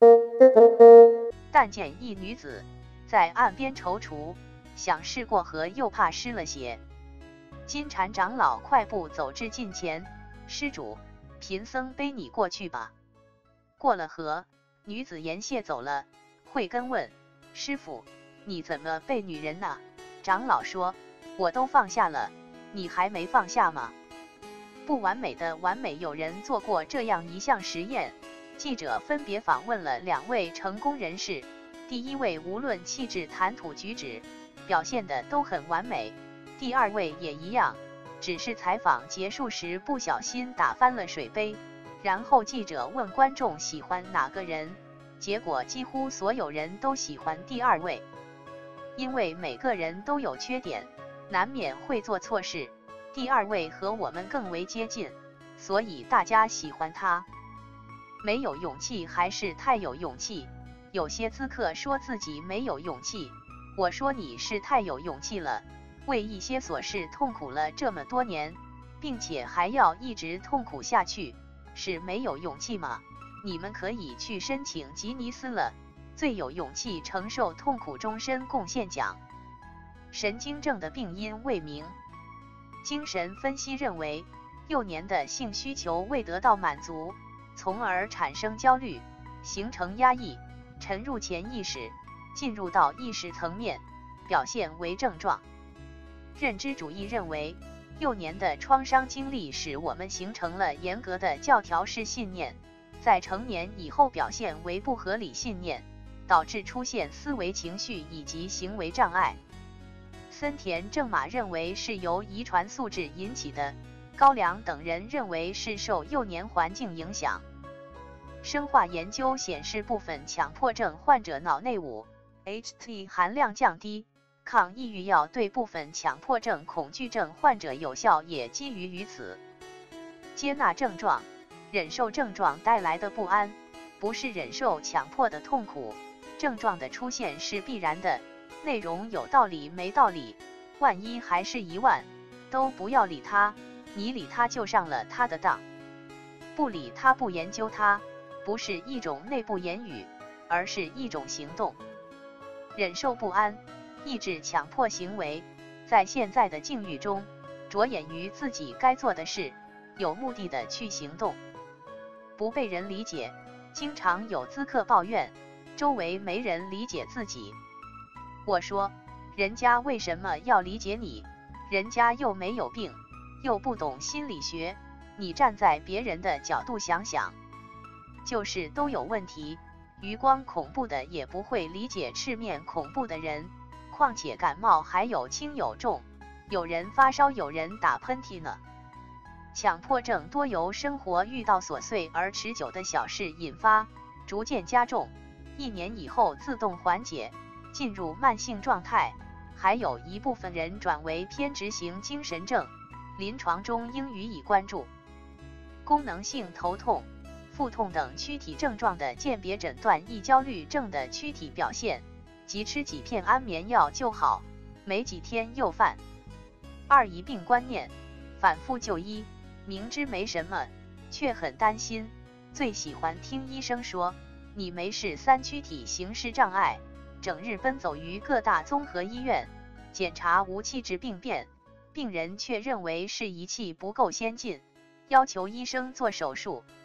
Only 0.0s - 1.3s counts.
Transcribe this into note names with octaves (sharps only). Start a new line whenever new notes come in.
A#3
C4
A3
A#3
A#3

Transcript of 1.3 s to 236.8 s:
但见一女子在岸边踌躇。想试过河，又怕湿了鞋。金蝉长老快步走至近前，施主，贫僧背你过去吧。过了河，女子言谢走了。慧根问师傅：“你怎么背女人呢？”长老说：“我都放下了，你还没放下吗？”不完美的完美，有人做过这样一项实验。记者分别访问了两位成功人士，第一位无论气质、谈吐、举止。表现的都很完美，第二位也一样，只是采访结束时不小心打翻了水杯。然后记者问观众喜欢哪个人，结果几乎所有人都喜欢第二位，因为每个人都有缺点，难免会做错事。第二位和我们更为接近，所以大家喜欢他。没有勇气还是太有勇气？有些咨客说自己没有勇气。我说你是太有勇气了，为一些琐事痛苦了这么多年，并且还要一直痛苦下去，是没有勇气吗？你们可以去申请吉尼斯了，最有勇气承受痛苦终身贡献奖。神经症的病因未明，精神分析认为，幼年的性需求未得到满足，从而产生焦虑，形成压抑，沉入潜意识。进入到意识层面，表现为症状。认知主义认为，幼年的创伤经历使我们形成了严格的教条式信念，在成年以后表现为不合理信念，导致出现思维情绪以及行为障碍。森田正马认为是由遗传素质引起的，高良等人认为是受幼年环境影响。生化研究显示，部分强迫症患者脑内五 HT 含量降低。抗抑郁药对部分强迫症、恐惧症患者有效，也基于于此。接纳症状，忍受症状带来的不安，不是忍受强迫的痛苦。症状的出现是必然的，内容有道理没道理，万一还是一万，都不要理他。你理他就上了他的当，不理他不研究他，不是一种内部言语，而是一种行动。忍受不安。抑制强迫行为，在现在的境遇中，着眼于自己该做的事，有目的的去行动，不被人理解，经常有咨客抱怨，周围没人理解自己。我说，人家为什么要理解你？人家又没有病，又不懂心理学，你站在别人的角度想想，就是都有问题。余光恐怖的也不会理解赤面恐怖的人。况且感冒还有轻有重，有人发烧，有人打喷嚏呢。强迫症多由生活遇到琐碎而持久的小事引发，逐渐加重，一年以后自动缓解，进入慢性状态。还有一部分人转为偏执型精神症，临床中应予以关注。功能性头痛、腹痛等躯体症状的鉴别诊断，易焦虑症的躯体表现。即吃几片安眠药就好，没几天又犯。二疑病观念，反复就医，明知没什么，却很担心。最喜欢听医生说你没事，三躯体形式障碍，整日奔走于各大综合医院，检查无气质病变，病人却认为是仪器不够先进，要求医生做手术，